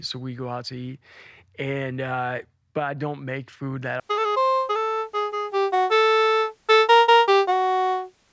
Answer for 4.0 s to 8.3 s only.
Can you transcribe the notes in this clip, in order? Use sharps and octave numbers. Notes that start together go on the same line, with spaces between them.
G#4
A4
G#4
C5
G#4
A4
G#4
G#4
G4
F#4
A4
A4
A#4
A#4
G4
F#4